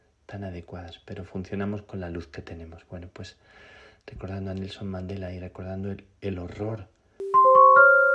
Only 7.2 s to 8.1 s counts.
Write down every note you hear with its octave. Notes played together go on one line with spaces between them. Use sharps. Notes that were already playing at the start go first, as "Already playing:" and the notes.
Already playing: G4
C6
C5
C#6
C#5 F6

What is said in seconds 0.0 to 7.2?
tan adecuadas, pero funcionamos con la luz que tenemos. Bueno, pues recordando a Nelson Mandela y recordando el, el horror